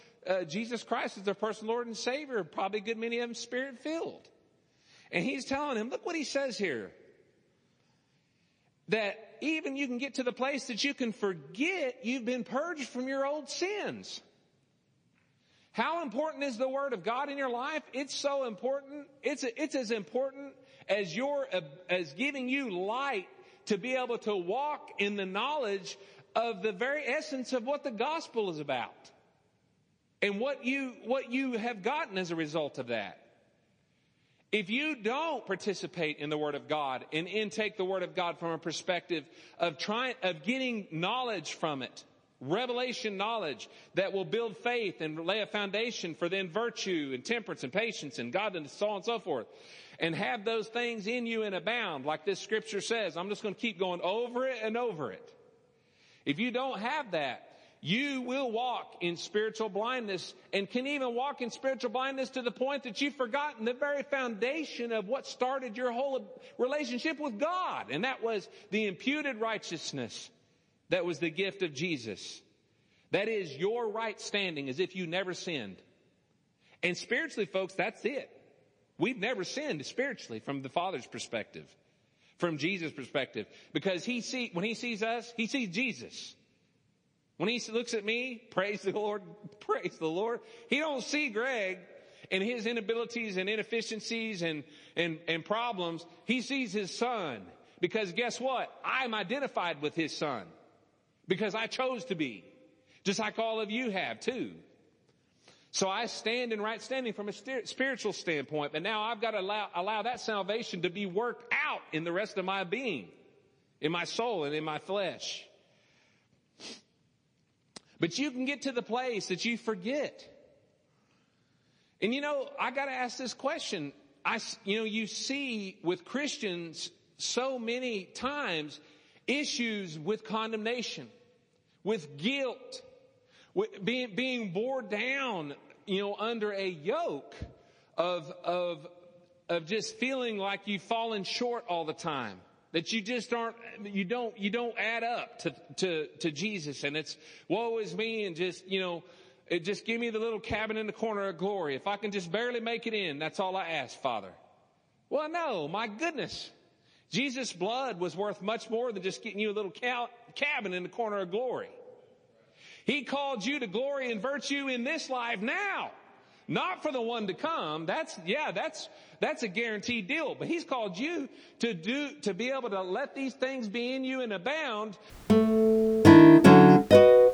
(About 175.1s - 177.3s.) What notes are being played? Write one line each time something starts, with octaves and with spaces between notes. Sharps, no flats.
A3
D#3 D4 E4
D3 F#3 C#4 E4
F#4 B4 D#5